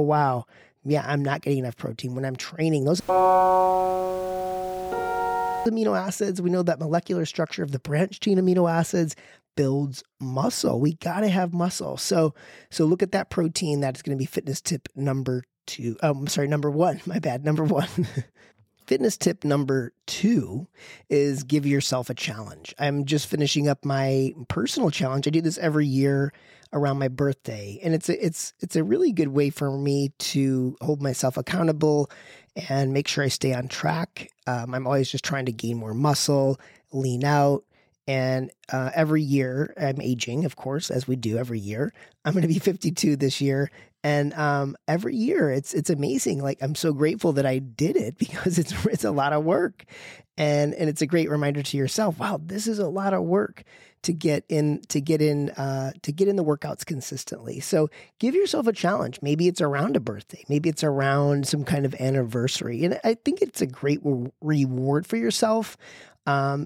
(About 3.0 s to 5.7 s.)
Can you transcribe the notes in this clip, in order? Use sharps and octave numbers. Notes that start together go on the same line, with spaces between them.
F#3
A#4